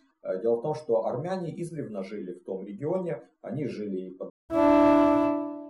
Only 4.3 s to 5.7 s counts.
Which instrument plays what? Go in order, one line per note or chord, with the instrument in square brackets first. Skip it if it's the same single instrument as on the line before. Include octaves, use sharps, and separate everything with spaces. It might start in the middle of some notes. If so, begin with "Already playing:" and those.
[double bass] D4 E4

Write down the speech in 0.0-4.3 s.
Э, дело в том, что армяне издревно жили в том регионе, они жили и под